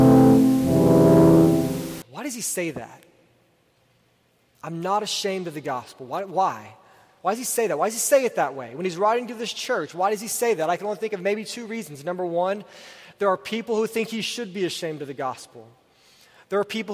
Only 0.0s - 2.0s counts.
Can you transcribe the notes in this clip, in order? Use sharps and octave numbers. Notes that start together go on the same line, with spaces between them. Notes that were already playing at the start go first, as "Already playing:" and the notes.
Already playing: C3 E3 A3 C4
F#1 E2 C3 E3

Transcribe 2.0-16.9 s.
Why does he say that? I'm not ashamed of the gospel. Why? Why? Why does he say that? Why does he say it that way? When he's writing to this church, why does he say that? I can only think of maybe two reasons. Number one, there are people who think he should be ashamed of the gospel. There are people